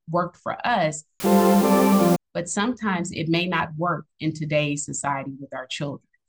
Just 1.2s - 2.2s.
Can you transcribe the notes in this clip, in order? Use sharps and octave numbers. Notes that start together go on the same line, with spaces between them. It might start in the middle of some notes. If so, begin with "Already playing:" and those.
G3 F4 A4 C5
G3 C4 A4 D5
F3 C4 F4